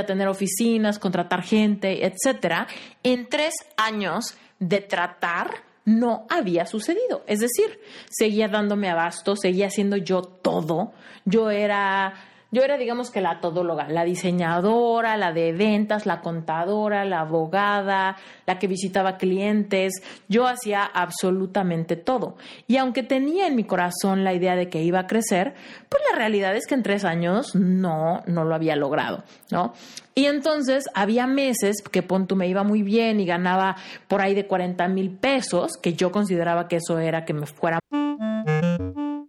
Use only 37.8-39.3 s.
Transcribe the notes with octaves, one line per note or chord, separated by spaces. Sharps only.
D4
A3
D#3
F3
F#2
D4